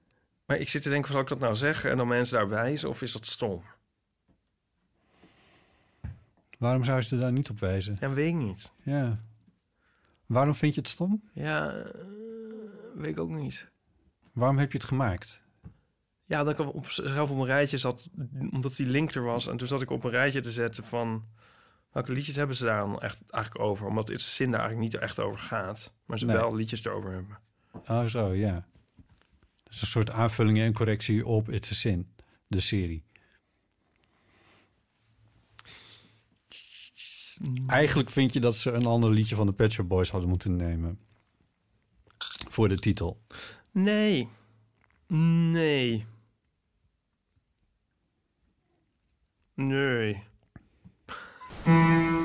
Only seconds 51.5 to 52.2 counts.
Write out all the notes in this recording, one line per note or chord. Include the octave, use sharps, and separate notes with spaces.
E3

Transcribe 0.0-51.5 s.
Maar ik zit te denken, zal ik dat nou zeggen en dan mensen daar wijzen of is dat stom? Waarom zou je er daar niet op wijzen? Ja, weet ik niet. Ja. Waarom vind je het stom? Ja, eh, weet ik ook niet. Waarom heb je het gemaakt? Ja, dat ik op, zelf op een rijtje zat, omdat die link er was. En toen zat ik op een rijtje te zetten van... welke liedjes hebben ze daar dan echt eigenlijk over? Omdat It's a Sin daar eigenlijk niet echt over gaat. Maar ze Nee. wel liedjes erover hebben. Oh, zo, ja. Dus een soort aanvulling en correctie op It's a Sin, de serie. Eigenlijk vind je dat ze een ander liedje van de Pet Shop Boys hadden moeten nemen. Voor de titel. Nee. Nee. Nee.